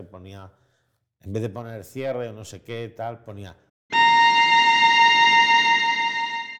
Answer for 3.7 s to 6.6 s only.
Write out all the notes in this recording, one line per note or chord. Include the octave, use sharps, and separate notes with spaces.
A#5 C7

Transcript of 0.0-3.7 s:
ponía, en vez de poner cierre o no sé qué, tal, ponía